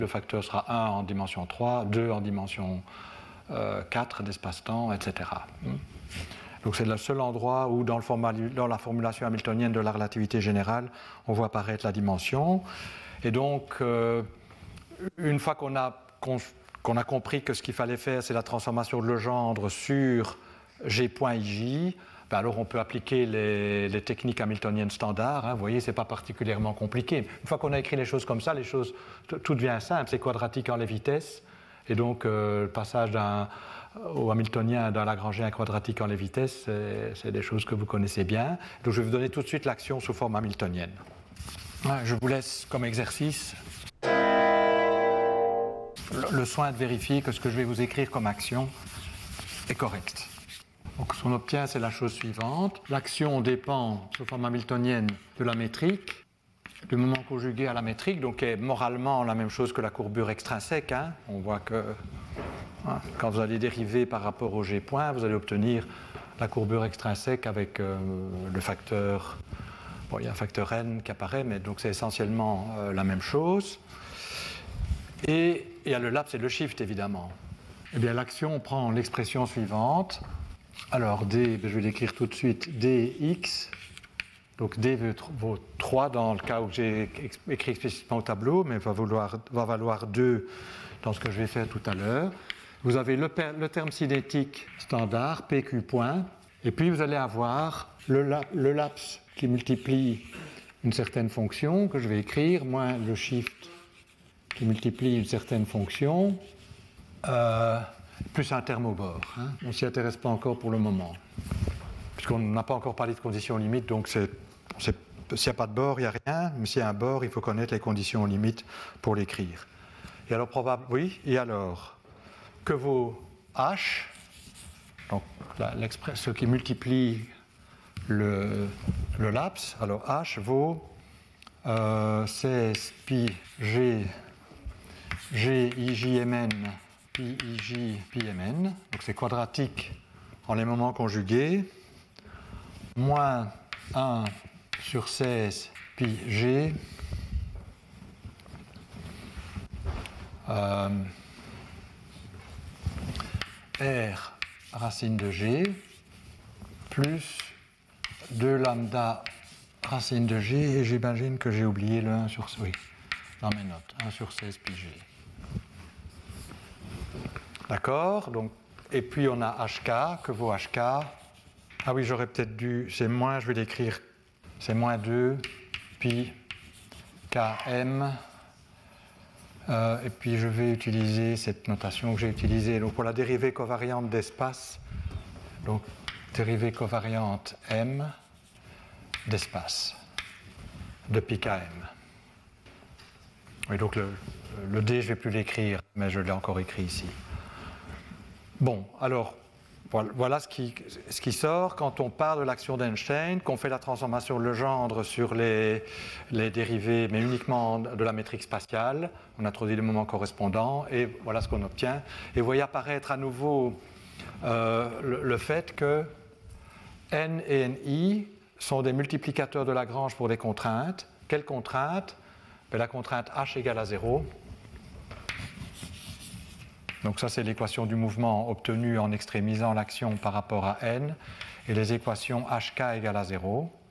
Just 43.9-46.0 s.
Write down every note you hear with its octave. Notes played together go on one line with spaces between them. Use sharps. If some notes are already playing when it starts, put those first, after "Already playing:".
A#2 G#3 C4 E4 F4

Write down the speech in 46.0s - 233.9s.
le soin de vérifier que ce que je vais vous écrire comme action est correct. Donc, ce qu'on obtient, c'est la chose suivante. L'action dépend, sous forme hamiltonienne, de la métrique, du moment conjugué à la métrique, donc est moralement la même chose que la courbure extrinsèque. Hein. On voit que quand vous allez dériver par rapport au G point, vous allez obtenir la courbure extrinsèque avec euh, le facteur. Bon, il y a un facteur n qui apparaît, mais donc c'est essentiellement euh, la même chose. Et il y a le laps et le shift, évidemment. Eh bien, l'action prend l'expression suivante. Alors, d, ben, je vais l'écrire tout de suite, dx. Donc, d vaut 3 dans le cas où j'ai écrit explicitement au tableau, mais va, va valoir 2 dans ce que je vais faire tout à l'heure. Vous avez le, terme cinétique standard, PQ point, et puis vous allez avoir le, le laps qui multiplie une certaine fonction que je vais écrire, moins le shift qui multiplie une certaine fonction, euh, plus un terme au bord. Hein. On ne s'y intéresse pas encore pour le moment, puisqu'on n'a pas encore parlé de conditions limites, donc s'il n'y a pas de bord, il n'y a rien, mais s'il y a un bord, il faut connaître les conditions limites pour l'écrire. Et alors, probable, oui, et alors, que vaut h, donc ce qui multiplie le, laps, alors h vaut euh, 16 pi g G, I, Mn, Pi, I, Pi, Mn. Donc c'est quadratique en les moments conjugués. Moins 1 sur 16 pi G. Euh, R racine de G plus 2 lambda racine de G et j'imagine que j'ai oublié le 1 sur oui, dans mes notes, 1 sur 16 pi G. D'accord Donc, Et puis on a HK, que vaut HK Ah oui, j'aurais peut-être dû. C'est moins, je vais l'écrire. C'est moins 2 pi km. Euh, et puis je vais utiliser cette notation que j'ai utilisée donc pour la dérivée covariante d'espace. Donc dérivée covariante m d'espace de pi km. Oui, donc le, le D, je ne vais plus l'écrire, mais je l'ai encore écrit ici. Bon, alors, voilà ce qui, sort quand on parle de l'action d'Einstein, qu'on fait la transformation de Legendre sur les, les, dérivés, mais uniquement de la métrique spatiale. On introduit les moments correspondants et voilà ce qu'on obtient. Et vous voyez apparaître à nouveau euh, le, fait que n et ni sont des multiplicateurs de Lagrange pour des contraintes. Quelles contraintes ben, La contrainte h égale à 0 donc ça, c'est l'équation du mouvement obtenue en extrémisant l'action par rapport à n, et les équations hk égale à 0.